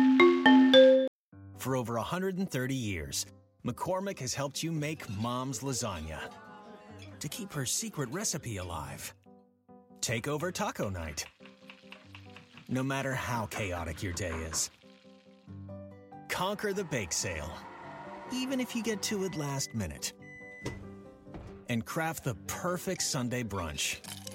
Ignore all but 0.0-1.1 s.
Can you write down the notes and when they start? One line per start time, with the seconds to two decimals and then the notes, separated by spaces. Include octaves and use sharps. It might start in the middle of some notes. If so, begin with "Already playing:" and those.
Already playing: C4
0.20 F4
0.46 C4
0.74 C5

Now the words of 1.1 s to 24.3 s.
For over 130 years, McCormick has helped you make mom's lasagna to keep her secret recipe alive. Take over taco night. No matter how chaotic your day is, conquer the bake sale, even if you get to it last minute. And craft the perfect Sunday brunch